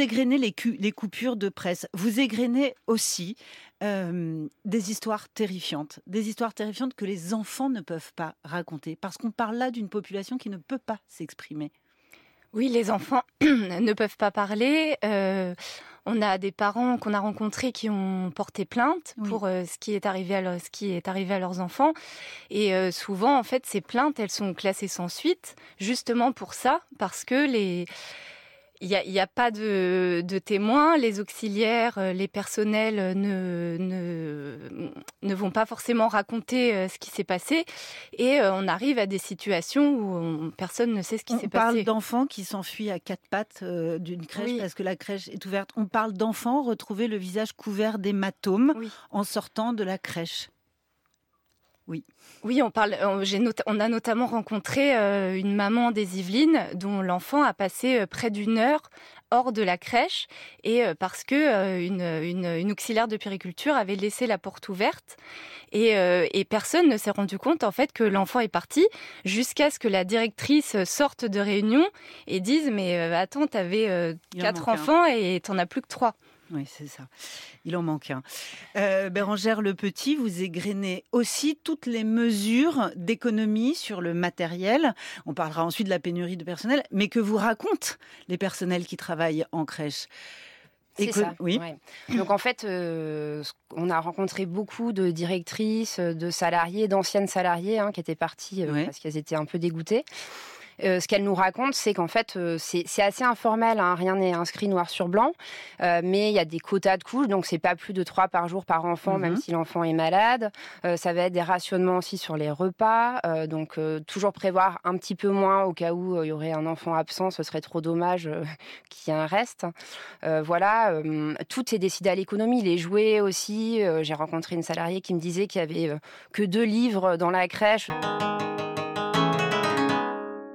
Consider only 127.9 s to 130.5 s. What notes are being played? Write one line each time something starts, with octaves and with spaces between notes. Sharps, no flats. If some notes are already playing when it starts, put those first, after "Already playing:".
Already playing: D#3 B3 D#4
G#3
G#3
D#3
D#3
D#3
G#3
E3 A3 C#4
C#3
F#4
G#3 E4
D#4
C#3
C#4
G#3 B3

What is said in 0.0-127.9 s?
égrenez les coupures de presse. Vous égrenez aussi euh, des histoires terrifiantes, des histoires terrifiantes que les enfants ne peuvent pas raconter, parce qu'on parle là d'une population qui ne peut pas s'exprimer. Oui, les enfants ne peuvent pas parler. Euh, on a des parents qu'on a rencontrés qui ont porté plainte Oui. pour euh, ce qui est arrivé à leur- ce qui est arrivé à leurs enfants. Et euh, souvent, en fait, ces plaintes, elles sont classées sans suite, justement pour ça, parce que les il n'y a, y a pas de, de témoins, les auxiliaires, euh, les personnels euh, ne, ne, ne vont pas forcément raconter euh, ce qui s'est passé et on arrive à des situations où on- personne ne sait ce qui On s'est parle passé. d'enfants qui s'enfuient à quatre pattes d'une crèche Oui. parce que la crèche est ouverte. On parle d'enfants retrouvés le visage couvert d'hématomes Oui. en sortant de la crèche. Oui, on parle. on- a notamment rencontré euh, une maman des Yvelines dont l'enfant a passé euh, près d'une heure hors de la crèche et euh, parce que une, une, une auxiliaire de périculture avait laissé la porte ouverte et, et personne ne s'est rendu compte en fait que l'enfant est parti jusqu'à ce que la directrice sorte de réunion et dise mais attends t'avais en quatre un. enfants et t'en as plus que trois. Oui, c'est ça. Il en manque un. Euh, Bérangère Le Petit, vous égrenez aussi toutes les mesures d'économie sur le matériel. On parlera ensuite de la pénurie de personnel, mais que vous racontent les personnels qui travaillent en crèche? C'est ça. Oui. ouais. Donc en fait, euh, on a rencontré beaucoup de directrices, de salariés, d'anciennes salariées hein, qui étaient parties euh, Ouais. parce qu'elles étaient un peu dégoûtées. Euh, ce qu'elles nous racontent, c'est qu'en fait, euh, c'est assez informel, hein, rien n'est inscrit noir sur blanc, euh, mais il y a des quotas de couches, donc c'est pas plus de trois par jour par enfant, Mhm. même si l'enfant est malade. Euh, ça va être des rationnements aussi sur les repas, euh, donc euh, toujours prévoir un petit peu moins au cas où il y aurait un enfant absent, ce serait trop dommage qu'il y ait un reste. Euh, voilà, tout est décidé à l'économie. Les jouets aussi. euh, J'ai rencontré une salariée qui me disait qu'il y avait que deux livres dans la crèche,